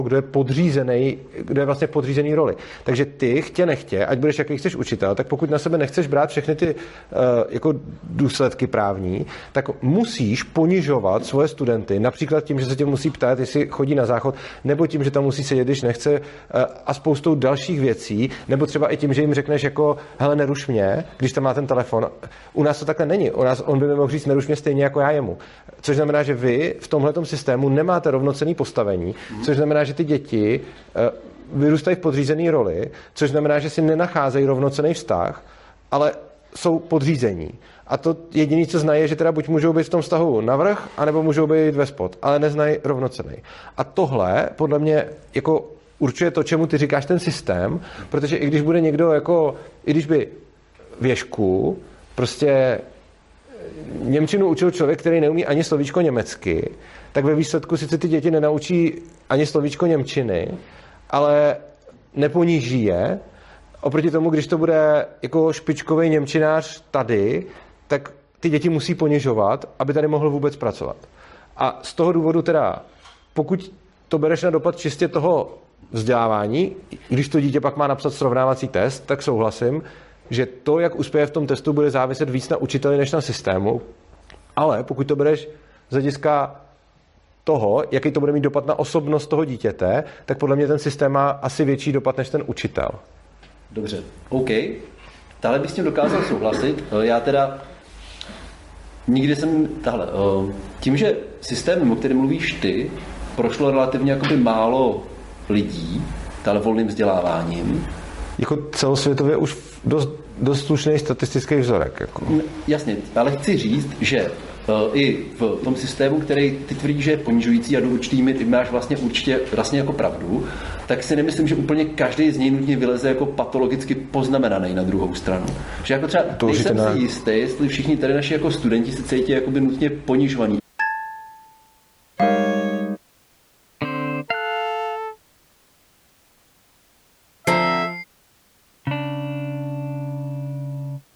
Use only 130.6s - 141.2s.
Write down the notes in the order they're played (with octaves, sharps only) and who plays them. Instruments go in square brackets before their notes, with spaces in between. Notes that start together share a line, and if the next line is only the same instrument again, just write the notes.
[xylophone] A5 G#6 A6
[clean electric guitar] G3 G#3 D#4 [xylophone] A#4 F5 [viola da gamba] C#5
[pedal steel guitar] D3 C4 C5
[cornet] A4 [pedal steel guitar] F5 F#6
[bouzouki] D3 C4 A#5 [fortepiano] F3 [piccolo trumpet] E5 [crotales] C7
[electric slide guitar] C#3 D4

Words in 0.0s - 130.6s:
kdo je podřízený, kdo je vlastně podřízený roli. Takže ty, chtě nechtě, ať budeš jaký chceš učitel, tak pokud na sebe nechceš brát všechny ty uh, jako důsledky právní, tak musíš ponižovat svoje studenty, například tím, že se tě musí ptát, jestli chodí na záchod, nebo tím, že tam musí sedět, když nechce, uh, a spoustou dalších věcí, nebo třeba i tím, že jim řekneš jako, hele, neruš mě, když tam má ten telefon. U nás to takhle není. U nás on by mi mohl říct, neruš mě stejně jako já jemu. Což znamená, že vy v tomhle systému nemáte rovnocený postavení, což znamená, že ty děti eh, vyrůstají v podřízené roli, což znamená, že si nenacházejí rovnocený vztah, ale jsou podřízení. A to jediné, co znají, je, že teda buď můžou být v tom vztahu navrh, anebo můžou být ve spod, ale neznají rovnocený. A tohle podle mě jako určuje to, čemu ty říkáš ten systém, protože i když bude někdo jako, i když by věšku, prostě Němčinu učil člověk, který neumí ani slovíčko německy, tak ve výsledku sice ty děti nenaučí ani slovíčko Němčiny, ale neponíží je. Oproti tomu, když to bude jako špičkový Němčinář tady, tak ty děti musí ponižovat, aby tady mohl vůbec pracovat. A z toho důvodu teda, pokud to bereš na dopad čistě toho vzdělávání, když to dítě pak má napsat srovnávací test, tak souhlasím, že to, jak uspěje v tom testu, bude záviset víc na učiteli než na systému. Ale pokud to bereš z hlediska toho, jaký to bude mít dopad na osobnost toho dítěte, tak podle mě ten systém má asi větší dopad než ten učitel. Dobře, OK. Tahle bych s tím dokázal souhlasit. Eh, já teda nikdy jsem, tahle, eh, tím, že systém, o kterém mluvíš ty, prošlo relativně jakoby málo lidí, tahle volným vzděláváním. Jako celosvětově už dost, dost slušný statistický vzorek. Jako. Jasně, ale chci říct, že i v tom systému, který ty tvrdí, že je ponižující a do určitý ty máš vlastně určitě vlastně jako pravdu, tak si nemyslím, že úplně každý z něj nutně vyleze jako patologicky poznamenaný na druhou stranu. Že jako třeba to nejsem ne. si jistý, jestli všichni tady naši jako studenti se cítí jako by nutně ponižovaní.